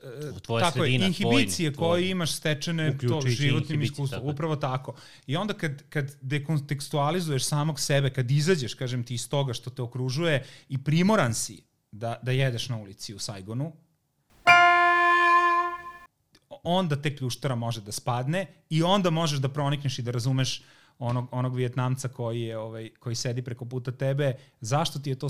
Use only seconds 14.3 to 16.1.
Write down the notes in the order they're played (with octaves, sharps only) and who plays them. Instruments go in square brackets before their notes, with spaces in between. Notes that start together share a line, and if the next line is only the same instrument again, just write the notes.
[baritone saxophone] F4 [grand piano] F5 C7 D7